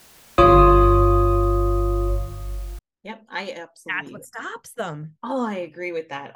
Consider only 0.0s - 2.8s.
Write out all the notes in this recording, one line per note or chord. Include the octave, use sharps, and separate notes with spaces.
G1 F4 C#5 D#6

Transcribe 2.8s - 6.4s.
Yep, I absolutely. That's what stops them. Oh, I agree with that.